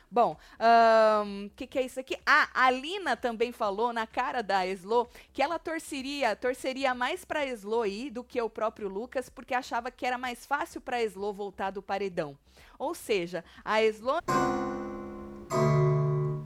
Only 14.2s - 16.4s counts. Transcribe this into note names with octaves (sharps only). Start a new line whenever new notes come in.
C#2 C4 D4 C5 F#5 D#6
D2 B2 E5 C6 D#6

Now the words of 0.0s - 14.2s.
Bom, o que, que é isso aqui? Ah, a Lina também falou na cara da Eslo que ela torceria, torceria mais pra Eslo ir do que o próprio Lucas, porque achava que era mais fácil pra Eslo voltar do paredão. Ou seja, a Eslo,